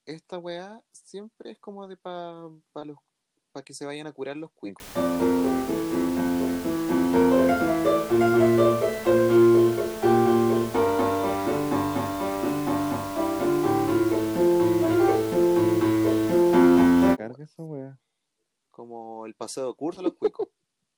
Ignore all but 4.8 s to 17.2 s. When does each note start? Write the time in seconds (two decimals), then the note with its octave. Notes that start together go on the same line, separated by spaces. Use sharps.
4.95 F2 D5
5.19 F2 A#4
5.44 A3 G4
5.68 E3 A4
5.92 F2
6.17 F2
6.40 A3
6.65 E3
6.89 F2
7.13 F2 A#4
7.31 C5
7.37 A3
7.49 F5
7.61 E3
7.67 E5
7.85 A3 D5
8.10 A#2
8.21 F5
8.34 A#2
8.40 E5
8.58 A3 D5
8.81 A3 E5
9.05 A#2 C5
9.29 A#2 F4
9.54 A3
9.78 A3
10.02 A#2 G4
10.26 A#2
10.50 A3
10.74 G2 A#4
10.99 G2
11.23 G3
11.46 D3 A4
11.71 G2
11.95 G2
12.19 G3
12.43 D3
12.67 G2
12.91 G2
13.16 G3 E4
13.40 D3 F4
13.63 A2 G4
13.87 A2 F4
14.11 A3 A4
14.35 F3
14.60 A2
14.81 A2 E4
14.90 F4
15.00 G4
15.08 A3 A4
15.32 F3
15.56 A2
15.81 A2
16.05 A3
16.29 F3
16.53 F2 F4
16.77 F2
17.02 G3